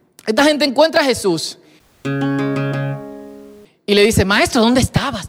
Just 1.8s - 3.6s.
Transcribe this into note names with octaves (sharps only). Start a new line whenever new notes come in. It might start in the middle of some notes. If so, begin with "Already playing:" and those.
C#3
C#4
G#3
C#3
C#3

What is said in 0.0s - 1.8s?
Esta gente encuentra a Jesús